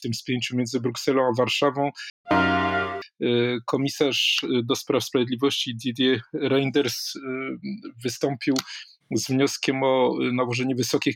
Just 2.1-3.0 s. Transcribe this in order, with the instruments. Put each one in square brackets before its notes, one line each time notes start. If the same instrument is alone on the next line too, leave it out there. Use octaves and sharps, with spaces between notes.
[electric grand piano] F#2 [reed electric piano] D#4 [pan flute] G4 [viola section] F5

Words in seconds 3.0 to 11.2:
E, komisarz do spraw sprawiedliwości Didier Reinders wystąpił z wnioskiem o y, nałożenie wysokich